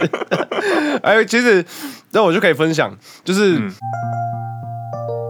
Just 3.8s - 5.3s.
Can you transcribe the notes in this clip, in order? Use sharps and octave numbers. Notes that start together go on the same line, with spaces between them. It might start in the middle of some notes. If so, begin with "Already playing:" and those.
Already playing: A#2 G5
F5
A#2
F5
A#2
A#2
A#2 D5
A#4